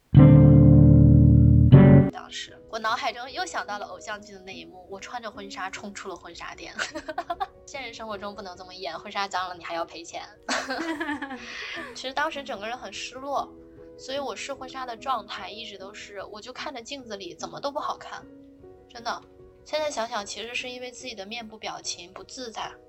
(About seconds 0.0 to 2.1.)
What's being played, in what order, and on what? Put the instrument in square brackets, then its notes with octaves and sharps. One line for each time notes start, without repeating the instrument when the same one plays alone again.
[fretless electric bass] D#1 D3 C4
F#1 C#3 F#3 G3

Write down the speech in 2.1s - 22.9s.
当时我脑海中又想到了偶像剧的那一幕，我穿着婚纱冲出了婚纱店。现实生活中不能这么演，婚纱脏了你还要赔钱。其实当时整个人很失落。所以我试婚纱的状态一直都是，我就看着镜子里怎么都不好看，真的。现在想想，其实是因为自己的面部表情不自在。